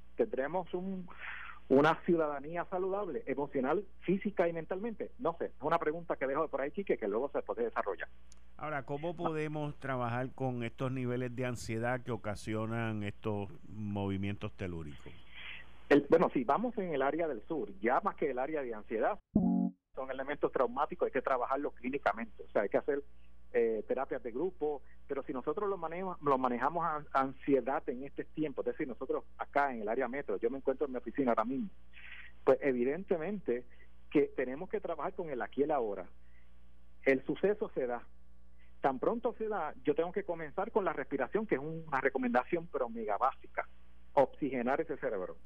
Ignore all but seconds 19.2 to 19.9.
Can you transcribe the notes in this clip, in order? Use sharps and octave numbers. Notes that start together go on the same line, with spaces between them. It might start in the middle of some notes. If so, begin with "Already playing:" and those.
F#3 G#3 A#3 C#4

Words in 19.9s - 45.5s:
son elementos traumáticos, hay que trabajarlos clínicamente, o sea, hay que hacer eh, terapias de grupo, pero si nosotros lo manejamos, lo manejamos a, ansiedad en este tiempo, es decir, nosotros acá en el área metro, yo me encuentro en mi oficina ahora mismo, pues evidentemente que tenemos que trabajar con el aquí y el ahora. El suceso se da. Tan pronto se da, yo tengo que comenzar con la respiración, que es una recomendación pero mega básica oxigenar ese cerebro.